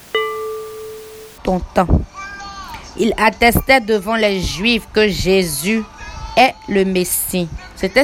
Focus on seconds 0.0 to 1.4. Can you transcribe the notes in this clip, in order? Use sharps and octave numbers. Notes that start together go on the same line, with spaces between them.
A4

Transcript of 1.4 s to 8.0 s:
ton temps? Il attestait devant les Juifs que Jésus est le Messie. C'était